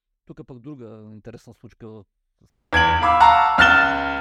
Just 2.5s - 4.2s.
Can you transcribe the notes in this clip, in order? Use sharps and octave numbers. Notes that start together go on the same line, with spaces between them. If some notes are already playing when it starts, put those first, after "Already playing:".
E2 G#6 D7 F#7
F5 B5 D6 E6
F5 F#5 A5 A#5 C#6 E6
C#2 F6 F#6 A6 E7 G7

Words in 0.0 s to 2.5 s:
Тук пък друга интересна случка.